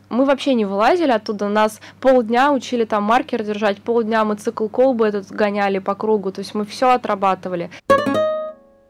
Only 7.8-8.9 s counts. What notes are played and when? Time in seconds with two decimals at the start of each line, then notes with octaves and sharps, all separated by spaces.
7.90 C#5
7.98 D5
8.06 C#4
8.14 D#5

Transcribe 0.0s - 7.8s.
Мы вообще не вылазили оттуда, нас полдня учили там маркер держать, полдня мы цикл колбы этот гоняли по кругу, то есть мы все отрабатывали.